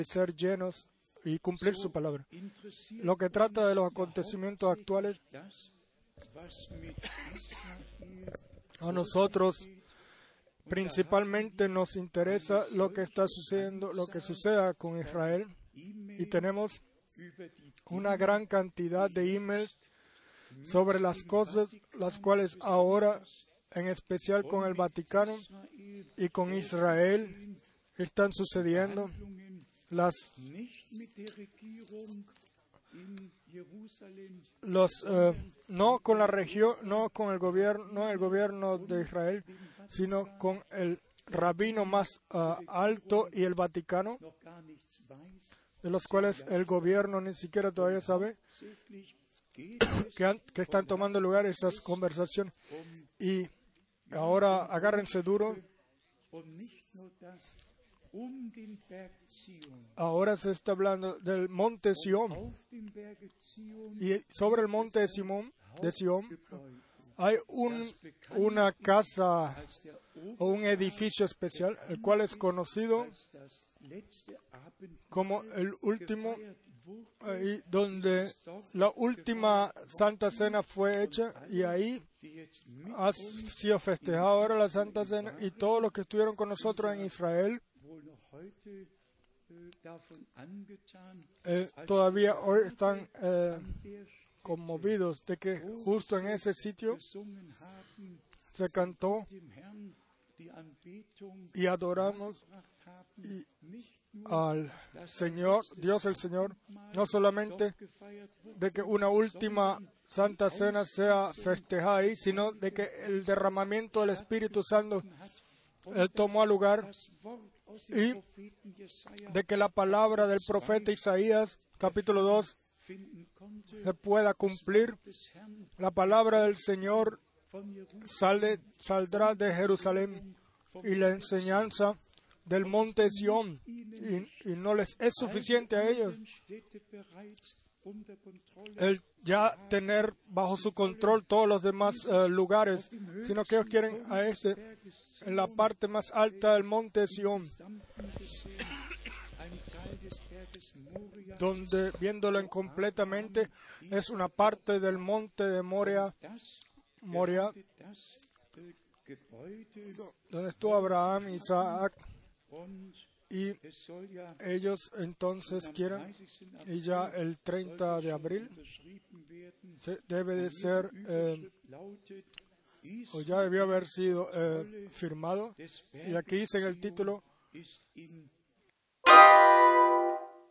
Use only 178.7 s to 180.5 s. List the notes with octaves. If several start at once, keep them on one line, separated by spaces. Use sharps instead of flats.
F4 G4 B4 D#5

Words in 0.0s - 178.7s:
ser llenos y cumplir su palabra. Lo que trata de los acontecimientos actuales, a nosotros principalmente nos interesa lo que está sucediendo, lo que suceda con Israel y tenemos una gran cantidad de emails sobre las cosas las cuales ahora, en especial con el Vaticano y con Israel, están sucediendo. Las, los, eh, no con la región, no con el gobierno, no el gobierno de Israel, sino con el rabino más ah, alto y el Vaticano, de los cuales el gobierno ni siquiera todavía sabe que, han- que están tomando lugar esas conversaciones. Y ahora agárrense duro. Ahora se está hablando del monte Sión. Y sobre el monte de Simón, de Sión, hay un, una casa o un edificio especial, el cual es conocido como el último, donde la última Santa Cena fue hecha y ahí ha sido festejada ahora la Santa Cena y todos los que estuvieron con nosotros en Israel eh, todavía hoy están eh, conmovidos de que justo en ese sitio se cantó y adoramos al Señor, Dios el Señor, no solamente de que una última Santa Cena sea festejada ahí, sino de que el derramamiento del Espíritu Santo tomó lugar Y Propheten Jesaja de que la palabra del profeta Isaías, capítulo 2, finden konnte, se pueda cumplir. La palabra del Señor sale, saldrá de Jerusalén y la enseñanza del monte Sión y, y no les es suficiente a ellos el ya tener bajo su control todos los demás eh, lugares, sino que ellos quieren a este en la parte más alta del monte Sión, donde viéndolo en completamente es una parte del monte de Moria, Moria, donde estuvo Abraham, Isaac y ellos entonces 30. y ya el 30 de abril debe de ser eh, o ya debió haber sido eh, firmado y aquí dice en el título